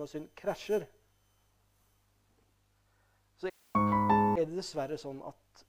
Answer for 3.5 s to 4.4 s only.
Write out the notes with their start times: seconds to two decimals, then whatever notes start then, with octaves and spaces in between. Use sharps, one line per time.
3.75 G#2 C#6
3.92 B5
4.09 G#3 A5